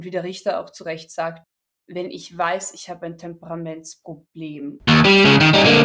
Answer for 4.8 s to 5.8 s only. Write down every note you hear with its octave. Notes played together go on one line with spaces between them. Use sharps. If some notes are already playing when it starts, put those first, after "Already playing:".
D#2
G3
C#3 G#3
D#3
G3 D#4
D3 A#3